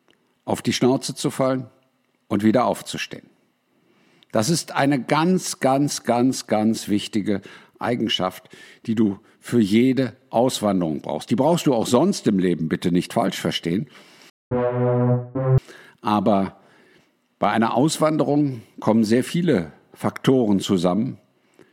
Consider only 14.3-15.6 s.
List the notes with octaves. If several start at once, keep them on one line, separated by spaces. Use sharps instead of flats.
B2
C3